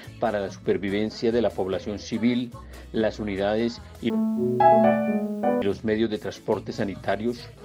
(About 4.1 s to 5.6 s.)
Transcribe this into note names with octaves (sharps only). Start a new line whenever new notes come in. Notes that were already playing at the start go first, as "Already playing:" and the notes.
Already playing: A3
B2
E5 G#5
A3
D5 F#5
G#3
B3 D5 F#5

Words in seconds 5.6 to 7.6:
los medios de transporte sanitarios,